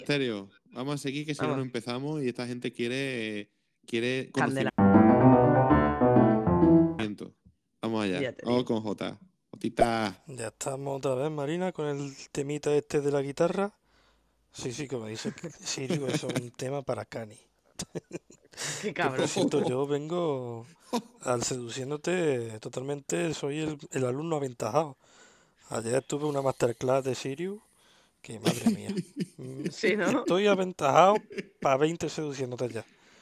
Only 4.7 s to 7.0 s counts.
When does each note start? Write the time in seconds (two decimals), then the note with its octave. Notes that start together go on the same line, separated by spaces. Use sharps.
4.78 G2 G3
4.94 A2 A3
5.09 B2 B3
5.20 C3 C4
5.32 B2 B3
5.43 D3 D4
5.55 C3 C4
5.70 D2 D3
6.01 B2 B3
6.16 A2 A3
6.47 F2 F3
6.62 E3 E4